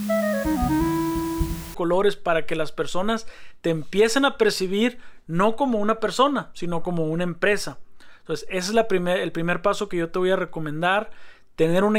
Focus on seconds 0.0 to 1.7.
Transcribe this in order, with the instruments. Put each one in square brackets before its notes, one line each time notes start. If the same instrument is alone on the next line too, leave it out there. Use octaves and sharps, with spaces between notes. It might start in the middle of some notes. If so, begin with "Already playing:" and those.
Already playing: [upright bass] G#3
[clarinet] E5
D#5
C#5
[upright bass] F#3 [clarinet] D#4
[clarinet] B3
[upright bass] C#3
[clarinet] D#4
[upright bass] D#3 [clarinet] E4
[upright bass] D#3
D#3
E3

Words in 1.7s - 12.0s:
colores para que las personas te empiecen a percibir no como una persona, sino como una empresa. Entonces, ese es el primer paso que yo te voy a recomendar tener una